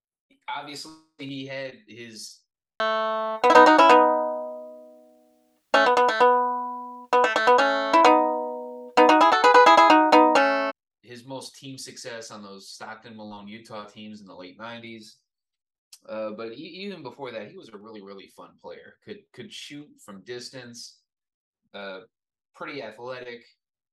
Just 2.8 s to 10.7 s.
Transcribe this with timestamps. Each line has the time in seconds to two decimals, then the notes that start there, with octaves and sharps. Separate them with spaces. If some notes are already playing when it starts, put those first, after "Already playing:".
Already playing: A3
3.44 B3
3.50 E4
3.55 B3 D#4
3.66 D#4 F#4
3.78 C#4 E4
3.89 B3 D#4
5.74 A3 C#4
5.86 B3
5.97 B3
6.08 A3
6.20 B3
7.13 B3
7.24 A3
7.36 A3
7.47 B3
7.58 A3 C#4
7.93 E4
8.05 B3 D#4
8.97 B3 D#4
9.09 D#4 F#4
9.21 E4 G#4
9.32 F#4 A4
9.44 G#4 B4
9.54 G#4 B4
9.66 E4 G#4
9.77 E4 G#4
9.90 D#4 F#4
10.12 B3 D#4
10.35 A3 C#4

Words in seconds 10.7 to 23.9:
his most team success on those Stockton Malone Utah teams in the late 90s. Uh, but he, even before that, he was a really, really fun player. Could could shoot from distance, uh, pretty athletic.